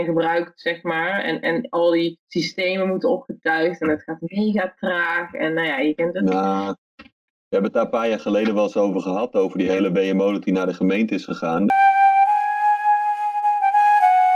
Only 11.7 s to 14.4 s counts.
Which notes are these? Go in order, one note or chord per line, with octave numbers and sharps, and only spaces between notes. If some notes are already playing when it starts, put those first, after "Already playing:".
Already playing: G5
G#5
G#5
G5
G#5
F#5